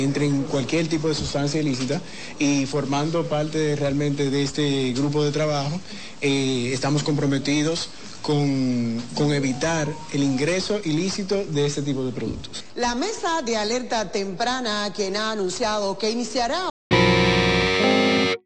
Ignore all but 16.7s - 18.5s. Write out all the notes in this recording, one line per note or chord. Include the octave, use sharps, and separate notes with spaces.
B1 F3 F#4 A#4 B5
G#3 C4